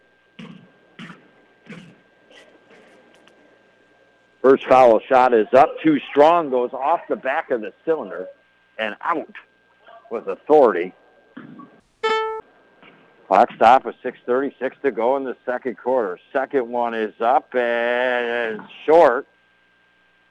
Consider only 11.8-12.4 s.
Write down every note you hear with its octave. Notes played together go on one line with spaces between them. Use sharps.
A4